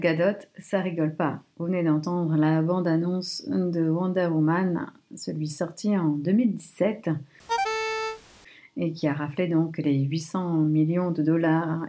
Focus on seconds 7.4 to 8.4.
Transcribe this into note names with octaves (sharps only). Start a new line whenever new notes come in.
A#4
G5
A4